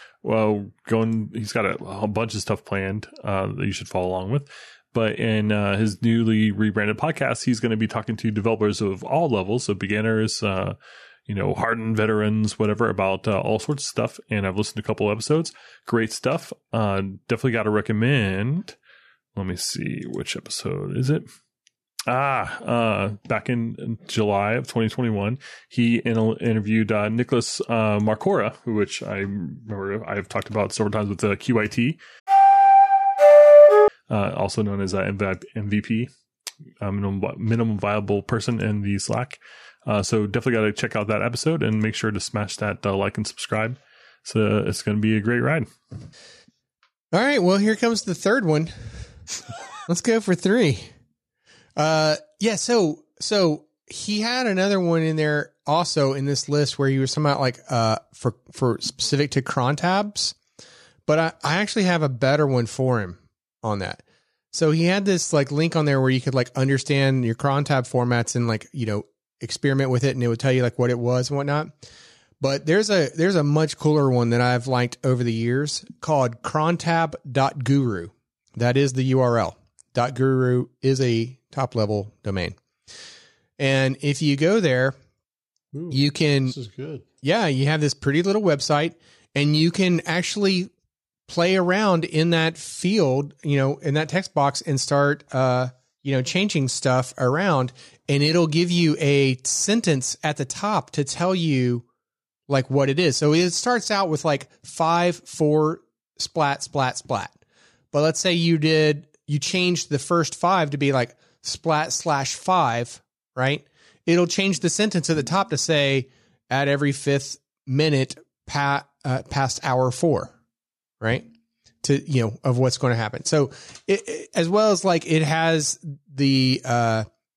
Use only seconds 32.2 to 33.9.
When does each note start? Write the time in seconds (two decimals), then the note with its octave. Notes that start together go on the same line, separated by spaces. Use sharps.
32.28 G5
33.19 D5
33.69 G#4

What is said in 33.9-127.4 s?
uh, also known as uh, MVP, uh, minimum, minimum viable person in the Slack. Uh, so definitely got to check out that episode and make sure to smash that uh, like and subscribe. So it's going to be a great ride. All right. Well, here comes the third one. Let's go for three. Uh, yeah. So, so he had another one in there also in this list where he was about like, uh, for, for specific to cron tabs, but I, I actually have a better one for him on that. So he had this like link on there where you could like understand your cron tab formats and like, you know, experiment with it and it would tell you like what it was and whatnot. But there's a there's a much cooler one that I've liked over the years called crontab.guru. That is the URL. Dot .guru is a top level domain. And if you go there, Ooh, you can this is good. yeah, you have this pretty little website and you can actually play around in that field, you know, in that text box and start, uh, you know, changing stuff around and it'll give you a sentence at the top to tell you like what it is. So it starts out with like five, four, splat, splat, splat. But let's say you did, you changed the first five to be like splat slash five, right? It'll change the sentence at the top to say at every fifth minute pa- uh, past hour four, right? To, you know, of what's going to happen. So it, it- as well as like it has the, uh,